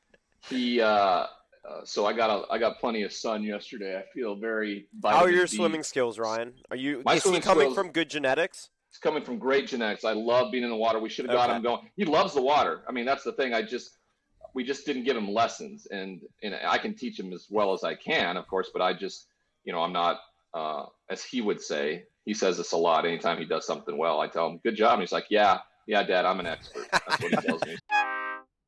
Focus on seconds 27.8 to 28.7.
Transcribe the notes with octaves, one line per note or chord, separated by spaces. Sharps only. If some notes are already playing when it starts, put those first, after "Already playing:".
C4 D#4 G4 G#5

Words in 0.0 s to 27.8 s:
he, uh, uh, so I got a, I got plenty of sun yesterday. I feel very. How are your D. swimming skills, Ryan? Are you My is swimming coming skills- from good genetics? It's coming from great genetics. I love being in the water. We should have got Okay. him going. He loves the water. I mean, that's the thing. I just we just didn't give him lessons, and and I can teach him as well as I can, of course. But I just, you know, I'm not uh, as he would say. He says this a lot. Anytime he does something well, I tell him, "Good job." And he's like, "Yeah, yeah, Dad, I'm an expert." That's what he tells me.